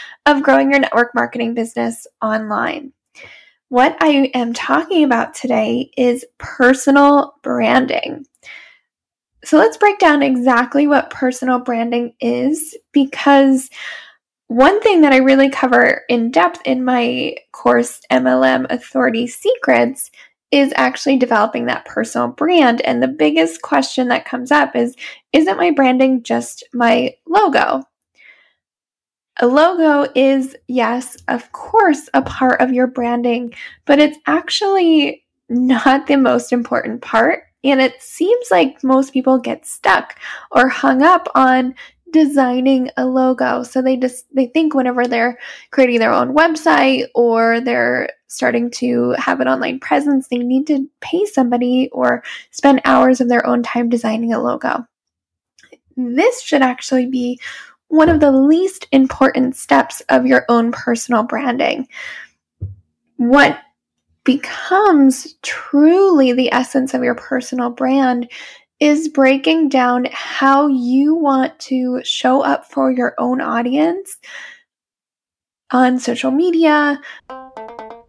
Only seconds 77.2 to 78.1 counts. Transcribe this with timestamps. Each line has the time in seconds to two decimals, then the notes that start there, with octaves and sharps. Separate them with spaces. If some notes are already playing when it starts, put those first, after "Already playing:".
77.30 C4
77.57 A3
77.68 A#3
77.79 A3
77.90 A#3